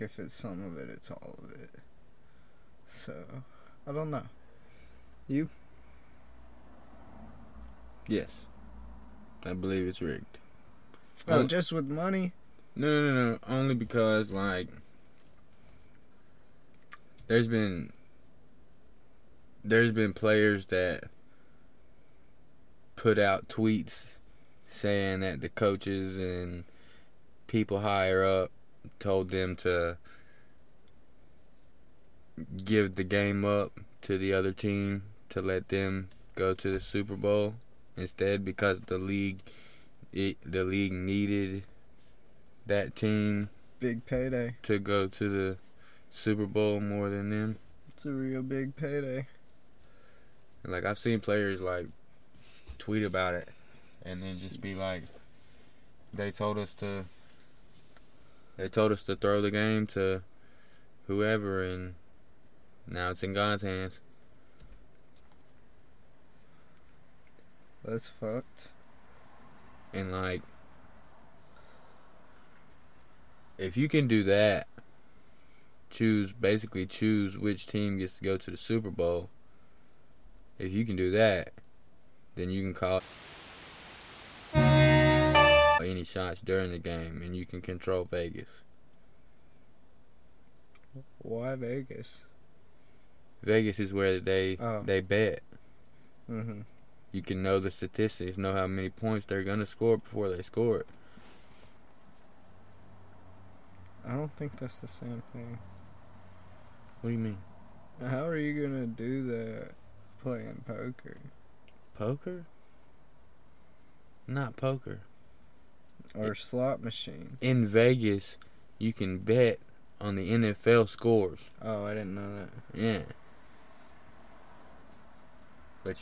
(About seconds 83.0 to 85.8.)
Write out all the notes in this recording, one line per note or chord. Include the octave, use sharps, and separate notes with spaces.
D2 C#3 F#3 A#3 D#4
D5 A5